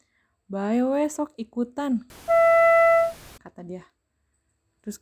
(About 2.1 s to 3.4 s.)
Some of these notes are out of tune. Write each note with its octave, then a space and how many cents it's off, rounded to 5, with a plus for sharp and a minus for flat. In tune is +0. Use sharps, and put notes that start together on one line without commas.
E5 +20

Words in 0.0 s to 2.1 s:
Bayo we sok ikutan,